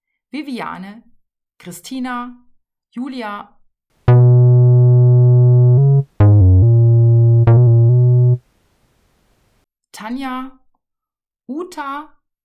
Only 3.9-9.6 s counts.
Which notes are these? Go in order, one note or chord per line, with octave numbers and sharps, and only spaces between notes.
B2
C#3
G#2
F#2
A#2
A#2
B2
A#2
B2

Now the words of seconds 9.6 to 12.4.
Tanja, Uta,